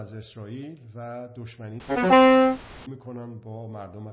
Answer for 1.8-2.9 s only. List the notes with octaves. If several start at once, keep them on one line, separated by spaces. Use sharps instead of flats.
C#3
B3
F#3
C4